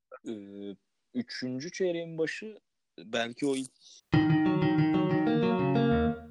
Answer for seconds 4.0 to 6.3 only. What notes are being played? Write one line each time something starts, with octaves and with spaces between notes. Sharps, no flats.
D#3
D#3
F#3
D#3
D#3
F#3
D#3
A#3
F#3
C#3
A#3
D#2